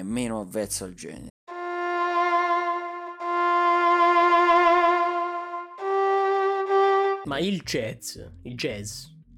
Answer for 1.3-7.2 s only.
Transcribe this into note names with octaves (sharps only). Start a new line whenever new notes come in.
F4
F4
G4
G4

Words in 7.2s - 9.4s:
Ma il jazz, il jazz.